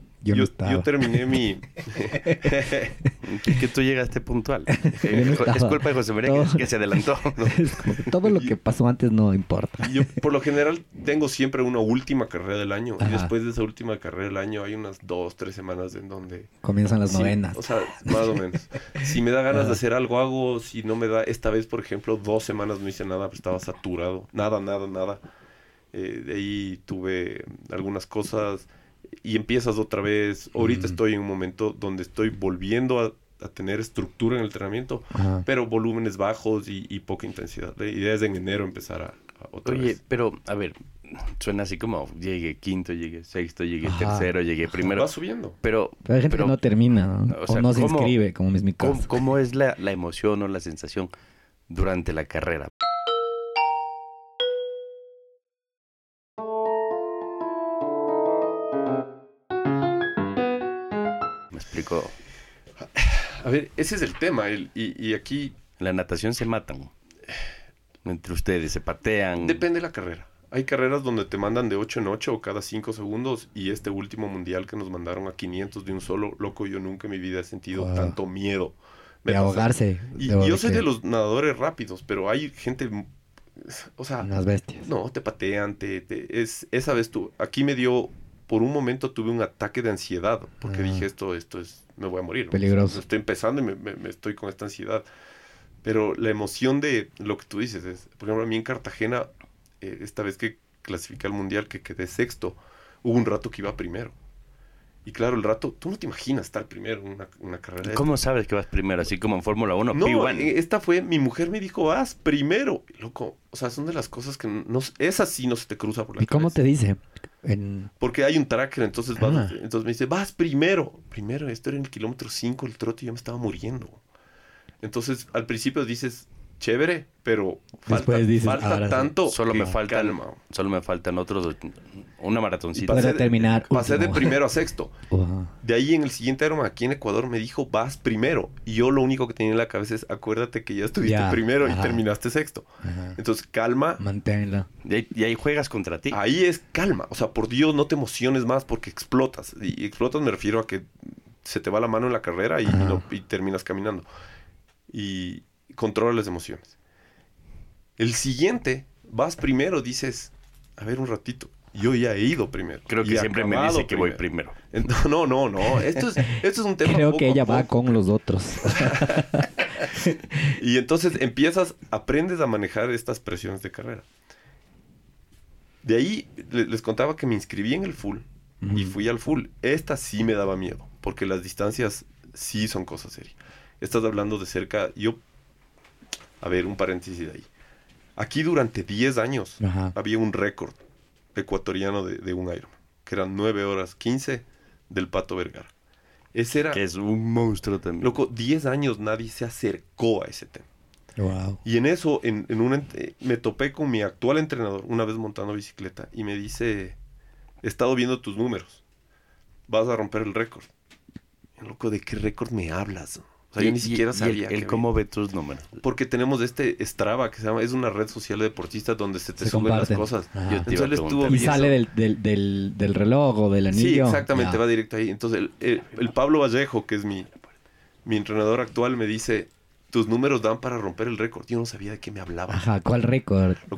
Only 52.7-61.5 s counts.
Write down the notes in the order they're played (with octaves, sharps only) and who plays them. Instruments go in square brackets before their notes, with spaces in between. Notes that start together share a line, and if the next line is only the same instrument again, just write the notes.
[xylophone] F5 E6
A#4 E6
G5 A#5
B4
[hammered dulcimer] A3
A#5
F4
A5
E4
D3
D#4
E3
D#5
C#3
C3
[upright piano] F#4
C#3
F4
G#6
G2
B3
F#4
G#3
F5
E6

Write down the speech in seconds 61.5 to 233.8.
Me explico. A ver, ese es el tema. el- y, y aquí la natación se matan. Entre ustedes, se patean. Depende de la carrera. Hay carreras donde te mandan de 8 en 8 o cada 5 segundos y este último mundial que nos mandaron a 500 de un solo, loco, yo nunca en mi vida he sentido Wow. tanto miedo. De ahogarse. Y, de- y yo soy de los nadadores rápidos, pero hay gente, o sea, Unas bestias. no, te patean, te, te- es, esa vez tú, aquí me dio, por un momento tuve un ataque de ansiedad, porque Ah. dije esto, esto es, me voy a morir. ¿no? Peligroso. Estoy empezando y me, me- me estoy con esta ansiedad. Pero la emoción de lo que tú dices es, por ejemplo, a mí en Cartagena, eh, esta vez que clasifiqué al Mundial, que quedé sexto, hubo un rato que iba primero. Y claro, el rato, tú no te imaginas estar primero en una, una carrera. ¿Cómo sabes que vas primero? Así como en Fórmula 1, no, P1. eh, esta fue, mi mujer me dijo, vas primero. Loco, o sea, son de las cosas que no, esa sí no se te cruza por la ¿Y cómo cabeza. te dice? En... Porque hay un tracker, entonces vas, Ah. entonces me dice, vas primero. Primero, esto era en el kilómetro 5, el trote, y yo me estaba muriendo. Entonces, al principio dices, chévere, pero falta, Después dices, falta ahora sí. tanto. Solo me faltan, calma. solo me faltan otros, una maratoncita. Para terminar Pasé de primero a sexto. De ahí en el siguiente Ironman aquí en Ecuador me dijo, vas primero. Y yo lo único que tenía en la cabeza es, acuérdate que ya estuviste Ya, primero ajá. y terminaste sexto. Ajá. Entonces, calma. Manténla. Y ahí, y ahí juegas contra ti. Ahí es calma. O sea, por Dios, no te emociones más porque explotas. Y explotas me refiero a que se te va la mano en la carrera y, no- y terminas caminando. Y controla las emociones. El siguiente, vas primero, dices, a ver un ratito. Yo ya he ido primero. Creo y que siempre me dice que voy primero. No, no, no. Esto es, esto es un tema. Creo poco que ella va con los otros. Y entonces empiezas, aprendes a manejar estas presiones de carrera. De ahí le- les contaba que me inscribí en el full y Ujú. fui al full. Esta sí me daba miedo, porque las distancias sí son cosas serias. Estás hablando de cerca, yo, a ver, un paréntesis de ahí. Aquí durante 10 años Ajá. había un récord ecuatoriano de, de un Ironman, que eran 9 horas 15 del Pato Vergara. Ese era, Que es un monstruo también. loco, 10 años nadie se acercó a ese tema. Wow. Y en eso, en, en un me topé con mi actual entrenador una vez montando bicicleta y me dice, he estado viendo tus números, vas a romper el récord. Loco, ¿de qué récord me hablas? O sea, yo ni siquiera y sabía. había. cómo ve tus números. Porque tenemos este Strava que se llama, es una red social de deportistas donde se te Se suben las cosas. Ajá. Yo te Entonces estuvo. Y sale del, del, del, del reloj o del anillo. Sí, exactamente, Ya. va directo ahí. Entonces, el, el- el Pablo Vallejo, que es mi, mi entrenador actual, me dice, tus números dan para romper el récord. Yo no sabía de qué me hablaba. Ajá, ¿cuál récord?